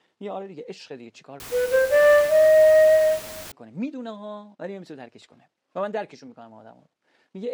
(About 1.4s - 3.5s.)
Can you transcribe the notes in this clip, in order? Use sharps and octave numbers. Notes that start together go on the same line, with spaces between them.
B4
C5
D5
D#5